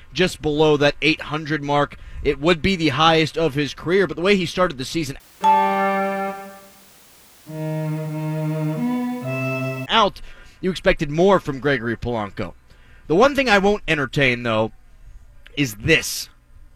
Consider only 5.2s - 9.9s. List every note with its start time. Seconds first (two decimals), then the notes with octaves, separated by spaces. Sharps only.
5.44 G3 A5
7.50 D#3
8.09 D#3
8.79 B3
9.25 C3 E5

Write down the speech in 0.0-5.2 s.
just below that 800 mark. It would be the highest of his career, but the way he started the season